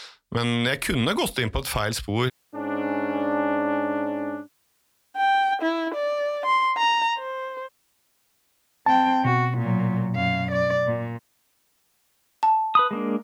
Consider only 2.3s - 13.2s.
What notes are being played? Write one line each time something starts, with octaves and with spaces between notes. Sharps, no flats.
G#2 C#4 D4
G5
E4
D5
C6
A#5
C5
C4 G5 A5
B2 F#4
A#2 F#3
F#2 F5
D5
A#2
A5
B4 B5 D#6
G#3 A#3 D4